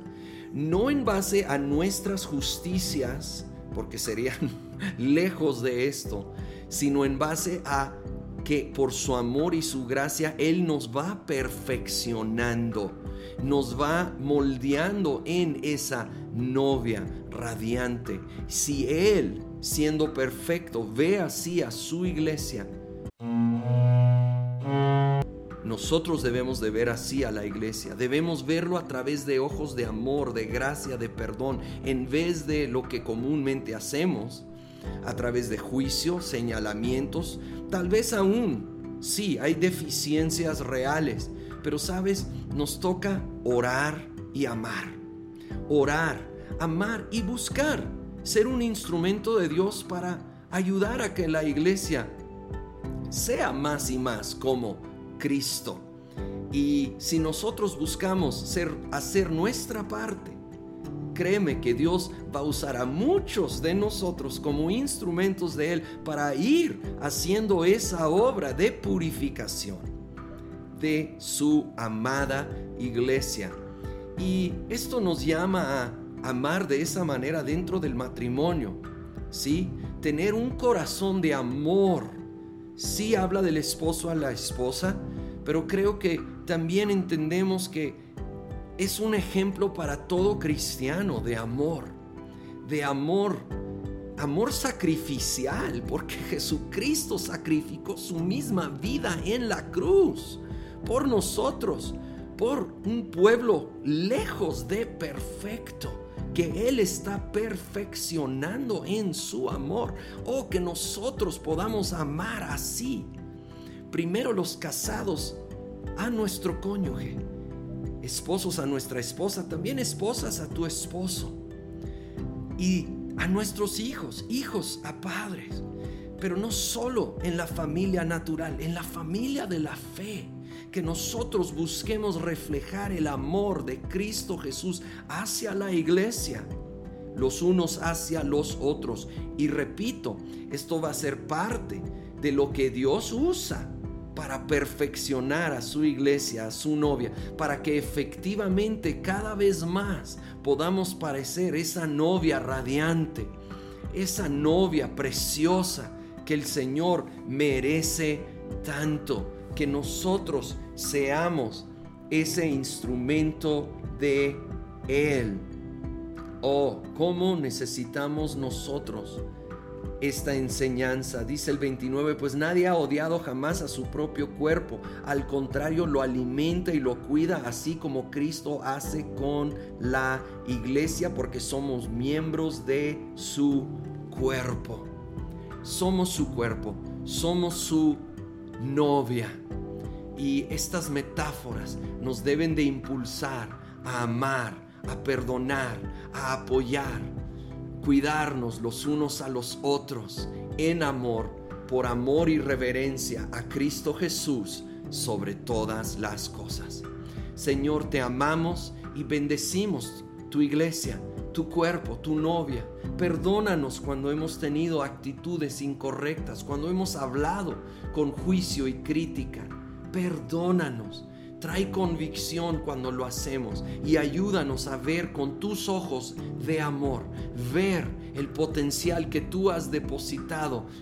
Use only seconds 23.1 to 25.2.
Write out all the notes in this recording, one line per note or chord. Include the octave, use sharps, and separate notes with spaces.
A#2
B2
C#3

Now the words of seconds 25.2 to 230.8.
nosotros debemos de ver así a la iglesia, debemos verlo a través de ojos de amor, de gracia, de perdón, en vez de lo que comúnmente hacemos, a través de juicio, señalamientos, tal vez aún, sí, hay deficiencias reales, pero sabes, nos toca orar y amar, orar, amar y buscar ser un instrumento de Dios para ayudar a que la iglesia sea más y más como Cristo. Y si nosotros buscamos ser, hacer nuestra parte, créeme que Dios va a usar a muchos de nosotros como instrumentos de Él para ir haciendo esa obra de purificación de su amada iglesia. Y esto nos llama a amar de esa manera dentro del matrimonio, ¿sí? Tener un corazón de amor. Sí habla del esposo a la esposa, pero creo que también entendemos que es un ejemplo para todo cristiano de amor, de amor, amor sacrificial, porque Jesucristo sacrificó su misma vida en la cruz por nosotros, por un pueblo lejos de perfecto que Él está perfeccionando en su amor. O oh, que nosotros podamos amar así primero los casados a nuestro cónyuge, esposos a nuestra esposa, también esposas a tu esposo, y a nuestros hijos, hijos a padres, pero no solo en la familia natural, en la familia de la fe, que nosotros busquemos reflejar el amor de Cristo Jesús hacia la iglesia los unos hacia los otros. Y repito, esto va a ser parte de lo que Dios usa para perfeccionar a su iglesia, a su novia, para que efectivamente cada vez más podamos parecer esa novia radiante, esa novia preciosa que el Señor merece tanto, que nosotros seamos ese instrumento de Él. Oh, cómo necesitamos nosotros esta enseñanza. Dice el 29, pues nadie ha odiado jamás a su propio cuerpo, al contrario lo alimenta y lo cuida así como Cristo hace con la iglesia porque somos miembros de su cuerpo. Somos su cuerpo, somos su novia. Y estas metáforas nos deben de impulsar a amar, a perdonar, a apoyar, cuidarnos los unos a los otros en amor, por amor y reverencia a Cristo Jesús sobre todas las cosas. Señor, te amamos y bendecimos tu iglesia, tu cuerpo, tu novia. Perdónanos cuando hemos tenido actitudes incorrectas, cuando hemos hablado con juicio y crítica. Perdónanos trae convicción cuando lo hacemos y ayúdanos a ver con tus ojos de amor, ver el potencial que tú has depositado